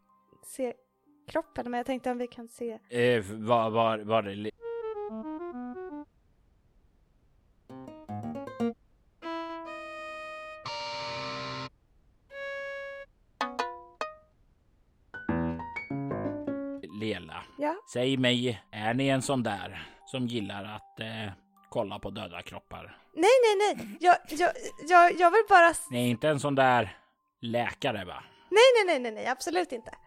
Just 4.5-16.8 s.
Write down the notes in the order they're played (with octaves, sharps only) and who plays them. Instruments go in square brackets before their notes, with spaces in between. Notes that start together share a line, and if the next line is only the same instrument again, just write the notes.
[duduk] A#4
A4
G#4
A3
D#4
F4
B3
F#4
D4
[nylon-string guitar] C3
D#4
G#2
D#2
C#4
C5
A#3
[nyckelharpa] E4
D#5
[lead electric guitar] C3 A#4 [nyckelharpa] D5
[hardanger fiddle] C#5
[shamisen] B3 C#4
F4 B4
D#5
[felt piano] F#6
E2
A#5
C#7
C#3
G#1
D4
C#4